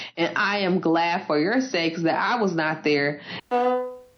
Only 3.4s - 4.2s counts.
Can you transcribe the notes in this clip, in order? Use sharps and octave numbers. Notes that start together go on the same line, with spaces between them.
B3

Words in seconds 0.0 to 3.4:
and I am glad for your sakes that I was not there,